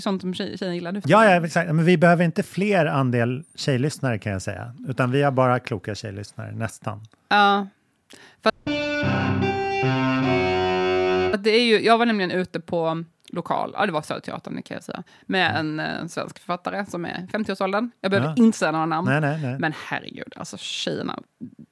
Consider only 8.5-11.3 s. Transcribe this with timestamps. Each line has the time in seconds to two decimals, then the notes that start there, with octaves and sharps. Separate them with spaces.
8.67 D4
9.03 G2 C3
9.42 G4
9.83 C3
10.22 C#4 F#4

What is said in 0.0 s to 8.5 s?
sånt som tjej, tjejer gillar nu. Ja, ja, exakt. Men vi behöver inte fler andel tjejlyssnare kan jag säga. Utan vi har bara kloka tjejlyssnare, nästan. Ja, för